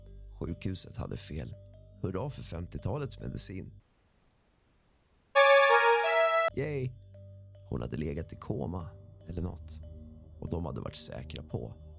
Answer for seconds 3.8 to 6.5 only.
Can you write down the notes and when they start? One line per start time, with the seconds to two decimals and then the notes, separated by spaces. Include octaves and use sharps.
5.35 C#5 G#5 D6 A6
5.69 A#4 G#5
6.04 E5